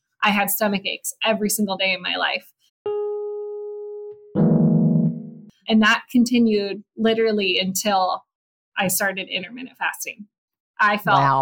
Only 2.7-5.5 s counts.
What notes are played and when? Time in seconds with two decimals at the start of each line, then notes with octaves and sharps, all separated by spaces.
2.86 G#4
4.35 D#3 E3 F#3 G#3 A#3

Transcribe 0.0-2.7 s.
I had stomach aches every single day in my life.